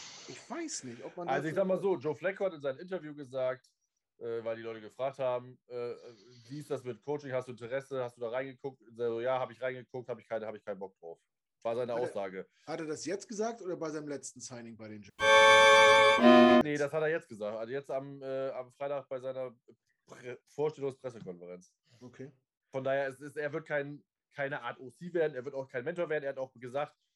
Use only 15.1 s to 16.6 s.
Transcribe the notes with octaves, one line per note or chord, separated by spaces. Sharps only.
A4 C#5 C#6 D6 G6
B3 F4 F#4 D#5